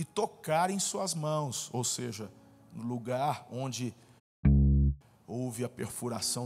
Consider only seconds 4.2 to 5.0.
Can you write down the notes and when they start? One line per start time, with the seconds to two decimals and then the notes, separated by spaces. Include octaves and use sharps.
4.45 C#2